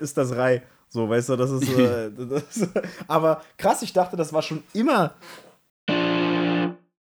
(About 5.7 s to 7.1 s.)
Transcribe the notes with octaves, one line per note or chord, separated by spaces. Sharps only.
F3 D4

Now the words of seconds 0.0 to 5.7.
ist das Rai. So, weißt du, das ist. Äh, das, aber krass, ich dachte, das war schon immer